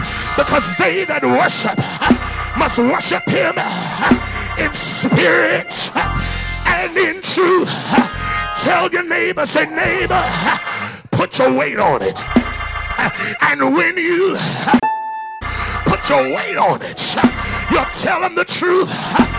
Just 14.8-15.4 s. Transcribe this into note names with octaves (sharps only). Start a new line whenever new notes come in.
A5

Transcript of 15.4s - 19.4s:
put your weight on it, you're telling the truth.